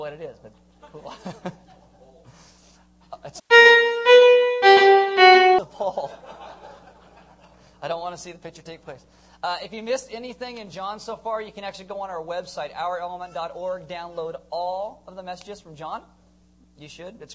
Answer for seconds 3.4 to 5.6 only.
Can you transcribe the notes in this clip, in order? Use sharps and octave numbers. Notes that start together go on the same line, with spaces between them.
A#4
B4
G4
F#4